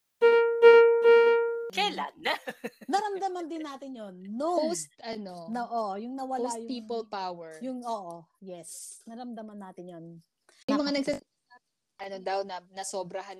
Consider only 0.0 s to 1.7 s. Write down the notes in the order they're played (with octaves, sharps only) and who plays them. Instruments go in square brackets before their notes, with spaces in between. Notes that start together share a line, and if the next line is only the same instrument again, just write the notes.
[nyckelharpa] A#4
A#4
A#4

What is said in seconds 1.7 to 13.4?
Kailan? Naramdaman din natin yun. No. Post, ano, na, oh, yung nawala post yung... people power. Yung, oo, yes. Naramdaman natin yun. Yung mga nagsasabi ano daw na nasobrahan